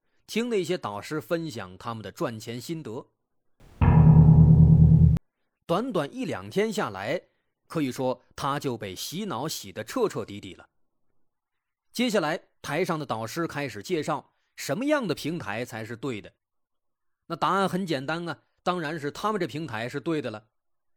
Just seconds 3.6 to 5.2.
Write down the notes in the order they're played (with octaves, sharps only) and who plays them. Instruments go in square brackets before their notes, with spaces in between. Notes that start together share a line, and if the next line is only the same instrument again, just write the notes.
[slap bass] E1 D#2